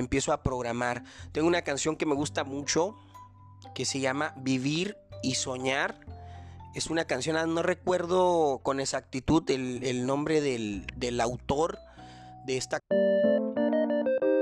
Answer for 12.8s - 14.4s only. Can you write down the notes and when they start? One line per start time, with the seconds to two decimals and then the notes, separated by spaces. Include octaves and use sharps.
12.90 G3 A#3 D5
13.23 A3 C4
13.56 A#3 D4 D5
13.73 D#5
13.90 D5
14.06 C5
14.22 D#4 G4 C5